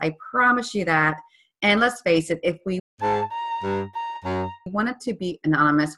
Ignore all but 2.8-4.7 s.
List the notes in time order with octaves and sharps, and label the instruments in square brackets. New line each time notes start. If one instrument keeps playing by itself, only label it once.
[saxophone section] G#2 [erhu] A5
[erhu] A#5
[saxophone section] G2
[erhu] A#5
[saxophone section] F#2 [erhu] A#5